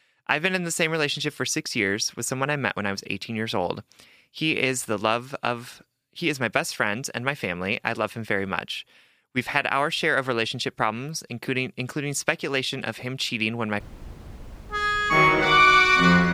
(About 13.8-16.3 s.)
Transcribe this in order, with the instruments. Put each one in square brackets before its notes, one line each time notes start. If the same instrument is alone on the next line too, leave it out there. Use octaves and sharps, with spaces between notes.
[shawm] G#4
[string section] D#3 E3 F#3 [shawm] C#6
[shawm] F#4 [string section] F#5 D6
[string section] F2